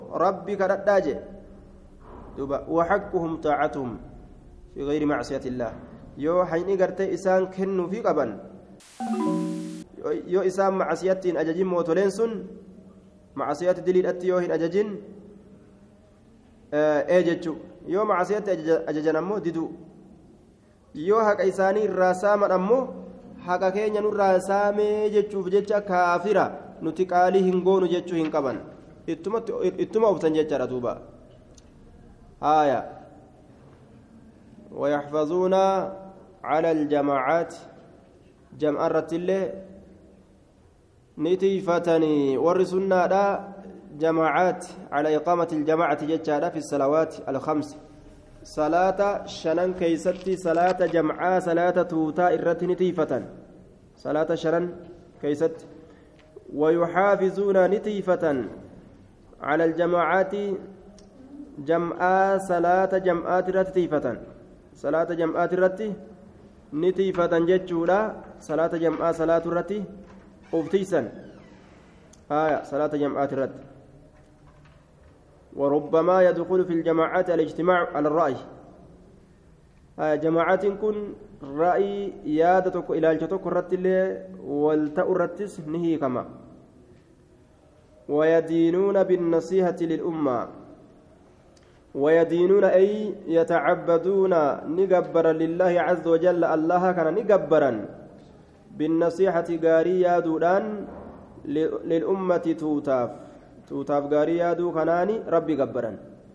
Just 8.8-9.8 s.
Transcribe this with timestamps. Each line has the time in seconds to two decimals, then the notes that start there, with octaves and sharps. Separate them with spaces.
9.00 A#3
9.07 A3
9.13 F#4
9.20 D#4
9.26 F3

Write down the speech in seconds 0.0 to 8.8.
rabbi kadhadhaa jee duuba waxaqquhum taacatuhum fi gayri macsiyati illaah yoo hayni gartee isaan kennuufii qaban